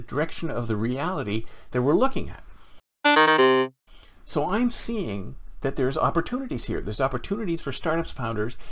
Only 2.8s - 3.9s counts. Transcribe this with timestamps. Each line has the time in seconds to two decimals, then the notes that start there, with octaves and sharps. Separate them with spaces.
3.05 D4
3.16 D#3
3.27 D#3
3.38 C3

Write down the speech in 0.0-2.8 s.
direction of the reality that we're looking at.